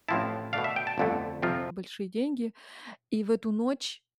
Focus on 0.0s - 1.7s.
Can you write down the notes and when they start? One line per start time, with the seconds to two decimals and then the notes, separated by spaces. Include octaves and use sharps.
0.08 A1 A2 F3 C4 E4 A5
0.53 B2 A3 D4 F5
0.64 E5
0.76 G5
0.87 A5
0.98 G1 F2 D3 A3
1.42 F2 C3 F3 C4 F4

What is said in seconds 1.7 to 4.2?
большие деньги. И в эту ночь